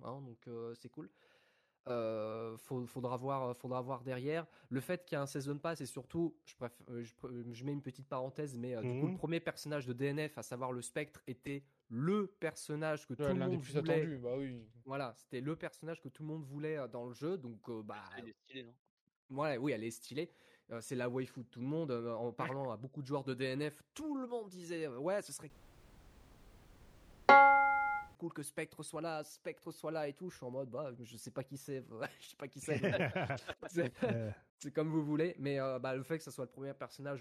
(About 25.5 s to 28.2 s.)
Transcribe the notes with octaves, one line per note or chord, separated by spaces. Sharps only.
C#4 G#5 F6 C7